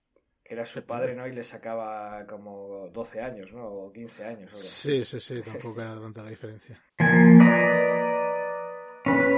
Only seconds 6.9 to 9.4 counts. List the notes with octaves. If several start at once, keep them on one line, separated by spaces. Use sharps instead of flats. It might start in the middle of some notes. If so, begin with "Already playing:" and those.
F3 A#3 G#5
B4 D5 D#5 A#5
C#4 B4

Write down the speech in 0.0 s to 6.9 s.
Que era su padre, ¿no? Y le sacaba como 12 años, ¿no? O 15 años. Sí, sí, sí, tampoco era tanta la diferencia.